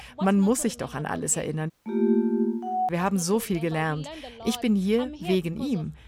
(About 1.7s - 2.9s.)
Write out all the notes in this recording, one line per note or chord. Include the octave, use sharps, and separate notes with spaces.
A3 A#3 F4 G4
F#5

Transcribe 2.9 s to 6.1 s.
Wir haben so viel gelernt. Ich bin hier wegen ihm.